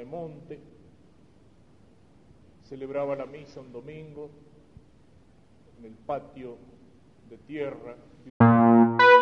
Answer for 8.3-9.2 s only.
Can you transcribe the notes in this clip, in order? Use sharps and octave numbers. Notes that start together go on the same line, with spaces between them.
A#2
B4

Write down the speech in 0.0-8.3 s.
monte, celebraba la misa un domingo en el patio de tierra de